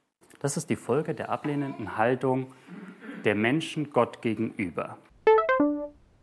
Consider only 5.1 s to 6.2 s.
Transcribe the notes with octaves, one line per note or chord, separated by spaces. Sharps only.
A4
E5
C5
D4